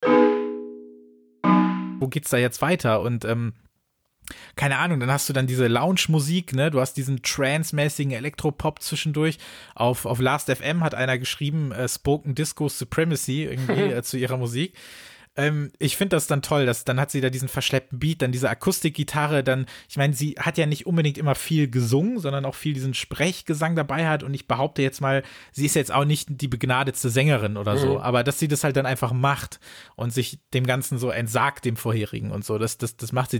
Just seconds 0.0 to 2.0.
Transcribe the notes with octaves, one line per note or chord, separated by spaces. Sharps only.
B3 D#4 G#4 B4
F#3 B3 D#4